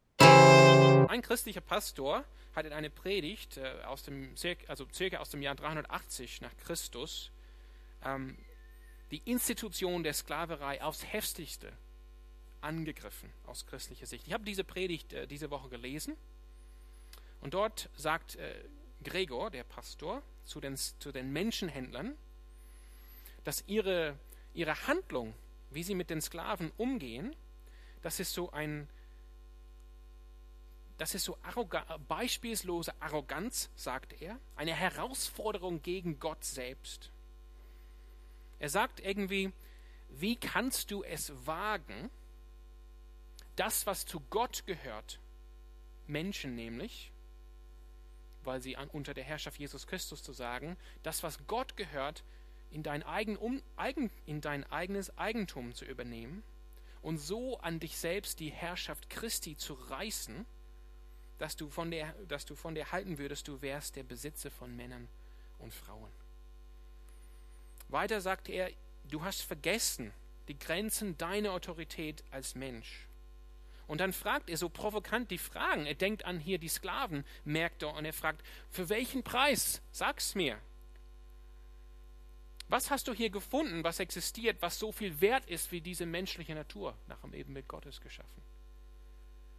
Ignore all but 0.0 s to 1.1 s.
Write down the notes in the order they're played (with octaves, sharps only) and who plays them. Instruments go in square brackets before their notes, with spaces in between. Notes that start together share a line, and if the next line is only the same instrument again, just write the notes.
[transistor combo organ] C#3 G4 [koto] E3 E4 [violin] C5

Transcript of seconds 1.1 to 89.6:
ein christlicher Pastor hat in einer Predigt äh, aus dem, also circa aus dem Jahr 380 nach Christus ähm, die Institution der Sklaverei aufs heftigste angegriffen aus christlicher Sicht. Ich habe diese Predigt äh, diese Woche gelesen und dort sagt äh, Gregor, der Pastor, zu den, zu den Menschenhändlern, dass ihre, ihre Handlung, wie sie mit den Sklaven umgehen, das ist so ein, das ist so arroga beispiellose Arroganz, sagt er, eine Herausforderung gegen Gott selbst. Er sagt irgendwie, wie kannst du es wagen, das, was zu Gott gehört, Menschen nämlich, weil sie an, unter der Herrschaft Jesus Christus zu sagen, das, was Gott gehört, in dein, eigen, um, eigen, in dein eigenes Eigentum zu übernehmen und so an dich selbst die Herrschaft Christi zu reißen, dass du von der, dass du von der halten würdest, du wärst der Besitzer von Männern und Frauen. Weiter sagt er, du hast vergessen die Grenzen deiner Autorität als Mensch und dann fragt er so provokant die Fragen. Er denkt an hier die Sklavenmärkte und er fragt, für welchen Preis? Sag's mir. Was hast du hier gefunden, was existiert, was so viel wert ist wie diese menschliche Natur, nach dem Ebenbild Gottes geschaffen?